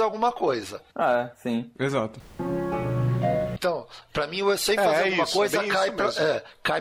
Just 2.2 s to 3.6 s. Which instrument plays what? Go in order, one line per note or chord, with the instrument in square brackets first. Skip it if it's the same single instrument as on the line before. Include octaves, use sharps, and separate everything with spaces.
[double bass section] C#2 C#4 [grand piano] F3
[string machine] B2 D3 F#3 [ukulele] D4 A4 G#5
[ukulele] B4 D#5 F5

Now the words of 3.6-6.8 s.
Então, pra mim, eu sei é, fazer é, alguma isso, coisa, cai, pra, é, cai